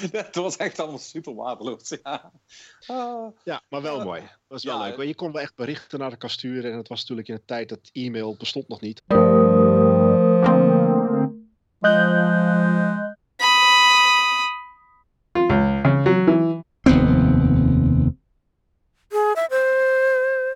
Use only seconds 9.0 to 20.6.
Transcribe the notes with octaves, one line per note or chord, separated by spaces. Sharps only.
G2 F3 G3 A3 A#4 D#6
D3 A#3 C4
F3 G#3 D#5 F#6 G6
B5 D#6
F4
C#2
C#3
F#3
E3
F1 D#2 B3 C4
G#4
E5
C5